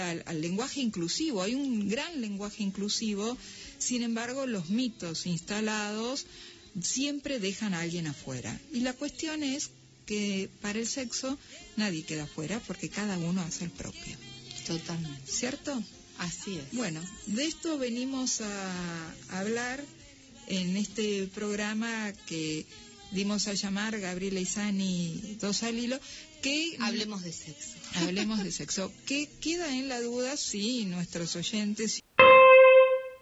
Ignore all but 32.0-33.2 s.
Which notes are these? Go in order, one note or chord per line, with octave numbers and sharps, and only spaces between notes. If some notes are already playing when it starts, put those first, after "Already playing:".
C5